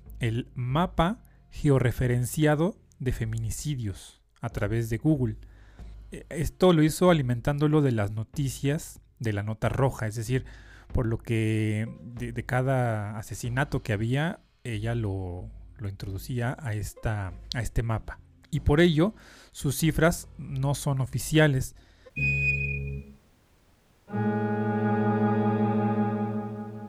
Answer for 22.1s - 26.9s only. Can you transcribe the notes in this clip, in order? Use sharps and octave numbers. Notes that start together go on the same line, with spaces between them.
C#2 D#7
A2 G#3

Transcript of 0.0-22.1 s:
el mapa georreferenciado de feminicidios a través de Google. Eh, esto lo hizo alimentándolo de las noticias de la nota roja, es decir, por lo que de cada asesinato que había ella lo, introducía a, esta, a este mapa. Y por ello, sus cifras no son oficiales.